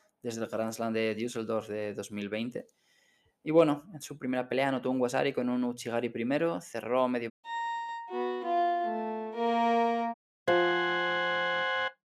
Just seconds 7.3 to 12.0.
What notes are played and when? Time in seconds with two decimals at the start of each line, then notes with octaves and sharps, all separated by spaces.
7.46 A#5
8.09 B3 F#4
8.44 F4
8.85 A3
9.34 A#3 A#4
10.48 F3 C5 F#5 G#5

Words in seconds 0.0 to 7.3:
desde el Grand Slam de Düsseldorf de 2020. Y bueno, en su primera pelea anotó un Wasari con un Uchigari primero, cerró medio